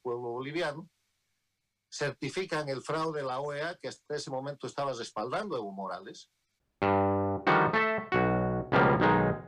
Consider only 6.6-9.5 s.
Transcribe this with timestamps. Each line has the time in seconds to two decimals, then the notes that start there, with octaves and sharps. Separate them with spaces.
6.82 G2
7.47 D3 D#3 F3 G3 F#4
7.73 A3 A4 E5
8.12 B1 F#4
8.72 C#2 B2 F3 G3 A#3
9.00 B1 D#3 G#3 D#4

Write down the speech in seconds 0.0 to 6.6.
pueblo boliviano. Certifican el fraude de la OEA que hasta ese momento estaba respaldando a Evo Morales,